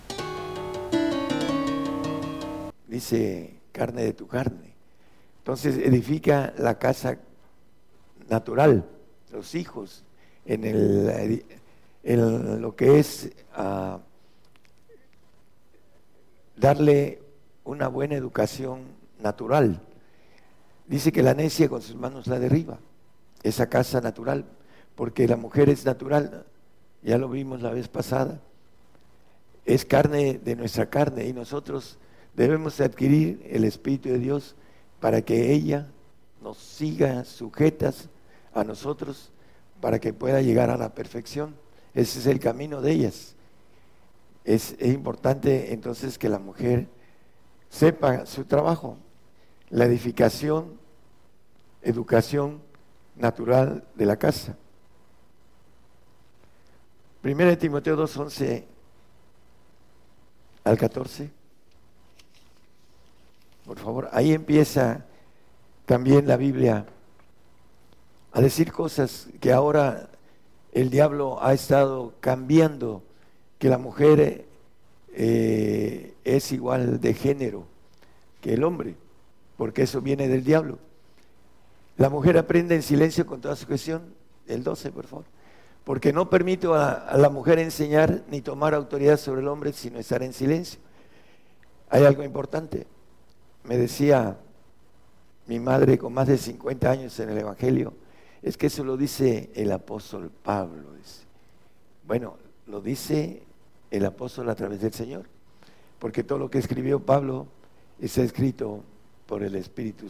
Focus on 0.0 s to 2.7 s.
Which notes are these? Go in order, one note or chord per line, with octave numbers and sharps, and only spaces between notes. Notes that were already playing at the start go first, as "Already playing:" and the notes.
G4
D#3 F#4 G#4
G2
G2
G2
G2 D4 E4
G2 C#4 D#4
D#3 C4 D4
E4
D#3 C#4 D#4
D#3
G2
D#3
D#3
G2